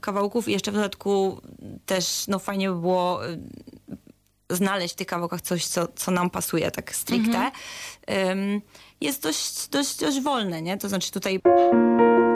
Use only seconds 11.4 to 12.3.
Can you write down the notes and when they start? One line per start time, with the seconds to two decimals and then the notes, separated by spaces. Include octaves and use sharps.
11.45 F4 C#5
11.72 A#3
11.99 A#4
12.17 F4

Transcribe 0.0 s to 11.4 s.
kawałków i jeszcze w dodatku też no fajnie by było y, znaleźć w tych kawałkach coś, co, co nam pasuje tak stricte. Ym, jest dość, dość, dość wolne, nie? To znaczy tutaj